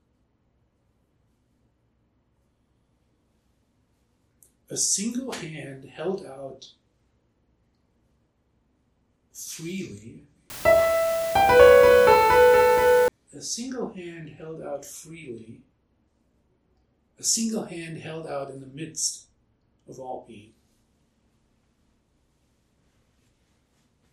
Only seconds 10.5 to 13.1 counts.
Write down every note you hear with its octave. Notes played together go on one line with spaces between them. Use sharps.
E5
G5
B4
C#5
B4
A4
B4
A4
B4